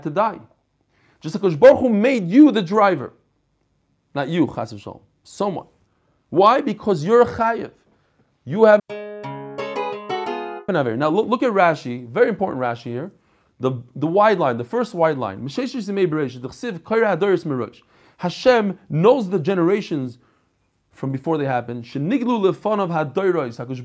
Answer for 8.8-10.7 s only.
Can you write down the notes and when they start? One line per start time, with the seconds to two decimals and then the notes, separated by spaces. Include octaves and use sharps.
8.90 G#3
9.24 C#3
9.58 G#3 A4 C#5
9.76 G#4 B4
9.92 G#3
10.09 F#4 A4
10.26 B3 F4 G#4